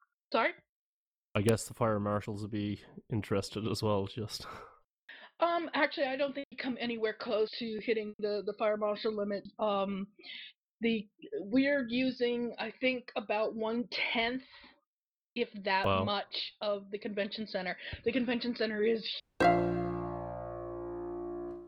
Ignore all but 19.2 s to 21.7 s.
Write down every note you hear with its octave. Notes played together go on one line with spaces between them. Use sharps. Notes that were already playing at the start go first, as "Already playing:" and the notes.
A#1 C5 E5 F5